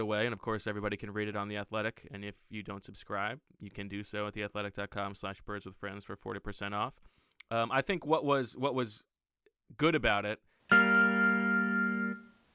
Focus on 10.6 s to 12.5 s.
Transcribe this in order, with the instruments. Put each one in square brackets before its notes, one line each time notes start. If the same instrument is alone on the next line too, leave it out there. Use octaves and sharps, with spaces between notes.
[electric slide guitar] G3 A#3 [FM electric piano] F6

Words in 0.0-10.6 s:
away, and of course, everybody can read it on the Athletic. And if you don't subscribe, you can do so at theathletic.com/slash Birds with Friends for forty percent off. Um, I think what was what was good about it